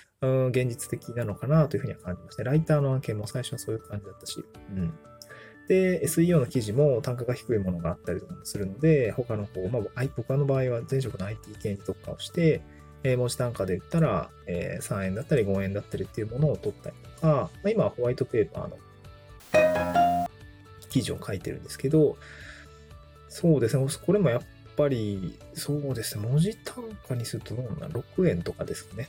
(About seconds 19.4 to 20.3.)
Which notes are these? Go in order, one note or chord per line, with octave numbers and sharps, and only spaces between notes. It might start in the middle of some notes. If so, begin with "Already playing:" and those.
F2 D#5
F2 G#5
F2 F5